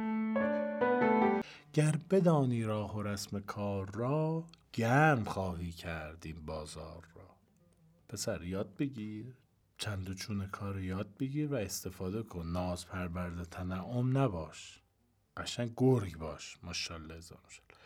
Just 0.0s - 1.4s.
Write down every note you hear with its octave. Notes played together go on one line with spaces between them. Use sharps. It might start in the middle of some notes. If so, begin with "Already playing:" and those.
Already playing: A3
C#5
D4 D5
B3 B4
A3 A4
G3 G4